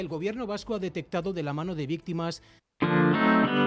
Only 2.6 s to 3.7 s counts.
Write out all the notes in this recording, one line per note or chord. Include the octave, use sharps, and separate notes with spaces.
D3 F3 A#3 D4
F#3 A3 C4 D#4
D3 G3 B3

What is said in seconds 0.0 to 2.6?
El gobierno vasco ha detectado de la mano de víctimas